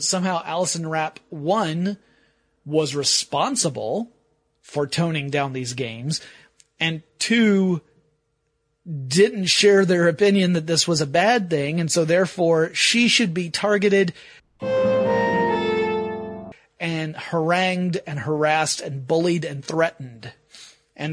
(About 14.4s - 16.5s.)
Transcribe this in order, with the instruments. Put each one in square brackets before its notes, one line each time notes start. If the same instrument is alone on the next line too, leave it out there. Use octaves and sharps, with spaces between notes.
[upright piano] A2 A3 [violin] C5
[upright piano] G3
A2 A3
G3
[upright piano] A2 A3 [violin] A#4
[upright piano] F2 F3
[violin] A4